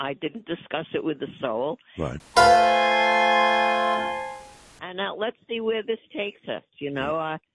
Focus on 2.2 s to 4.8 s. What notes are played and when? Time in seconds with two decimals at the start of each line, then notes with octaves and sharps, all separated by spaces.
2.37 A3 F4 B4 C5 F5 G#5 A5 C6